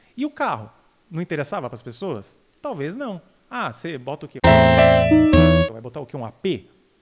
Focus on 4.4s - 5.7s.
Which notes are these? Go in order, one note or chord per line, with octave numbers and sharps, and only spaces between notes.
E2 A2 C4 E5 A#5
D5 E5
D#4
E2 E3 C#5